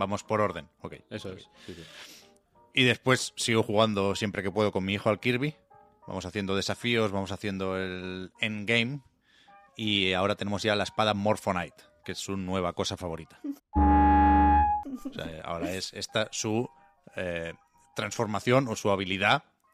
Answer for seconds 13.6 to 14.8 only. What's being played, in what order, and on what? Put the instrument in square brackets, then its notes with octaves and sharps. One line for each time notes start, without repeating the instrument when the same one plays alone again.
[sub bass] D2 [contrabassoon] G2 [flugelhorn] G#5